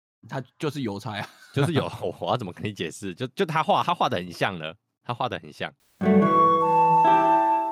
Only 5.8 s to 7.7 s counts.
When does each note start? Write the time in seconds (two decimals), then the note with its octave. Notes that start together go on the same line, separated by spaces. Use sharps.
6.01 G2 F#3 A3
6.22 E3 C#6
6.61 A5
7.05 E4 G4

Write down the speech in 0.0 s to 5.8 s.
它就是油菜啊， 就是油。我要怎么跟你解释？就就他画，他画的很像的，他画的很像。